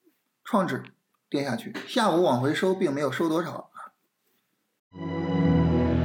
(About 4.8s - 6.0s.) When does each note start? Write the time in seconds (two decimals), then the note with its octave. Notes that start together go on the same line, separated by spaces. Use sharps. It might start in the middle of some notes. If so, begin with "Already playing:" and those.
4.90 F#2 E3 B5
5.37 E2 B2